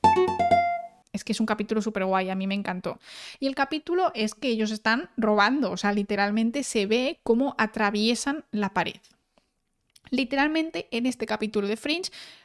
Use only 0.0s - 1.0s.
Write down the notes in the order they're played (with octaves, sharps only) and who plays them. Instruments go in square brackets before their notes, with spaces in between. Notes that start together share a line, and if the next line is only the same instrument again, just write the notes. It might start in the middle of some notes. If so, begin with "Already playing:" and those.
[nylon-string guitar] A5
F#4
A5
F5
F5